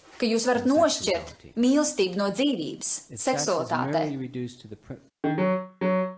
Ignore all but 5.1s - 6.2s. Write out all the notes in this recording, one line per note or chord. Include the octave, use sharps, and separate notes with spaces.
D#3
F#3
F#3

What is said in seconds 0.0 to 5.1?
ka jūs varat nošķirt mīlestību no dzīvības, seksualitātei,